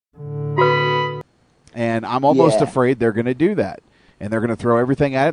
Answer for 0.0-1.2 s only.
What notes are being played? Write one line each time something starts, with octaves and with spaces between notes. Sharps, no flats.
A2 D3
F#4 B4 B5 D#6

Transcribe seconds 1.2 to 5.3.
And I'm almost Yeah. afraid they're going to do that. And they're going to throw everything at it.